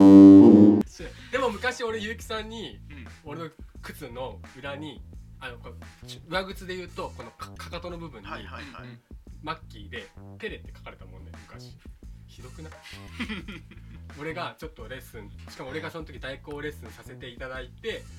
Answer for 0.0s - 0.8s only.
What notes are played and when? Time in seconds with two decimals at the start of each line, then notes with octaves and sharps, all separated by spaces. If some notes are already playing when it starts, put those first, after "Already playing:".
Already playing: G2
0.41 A#2
0.49 G#2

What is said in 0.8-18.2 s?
でも昔俺結城さんにうん。俺の靴の裏にあのこうち上靴で言うとこのかかかとの部分にはいはいはい。うん。マッキーで「ペレ」って書かれたもんね昔ひどくない？俺がちょっとレッスンしかも俺がその時代行レッスンさせていただいて